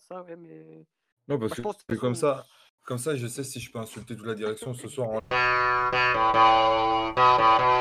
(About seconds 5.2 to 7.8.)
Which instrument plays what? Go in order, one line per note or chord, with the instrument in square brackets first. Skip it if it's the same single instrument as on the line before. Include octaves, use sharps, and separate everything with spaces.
[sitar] B2
B2
A2
A2
B2
A2
B2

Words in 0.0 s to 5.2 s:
ça, ouais, mais. Non, parce bah, que c'est comme ça. Comme ça, je sais si je peux insulter toute la direction ce soir en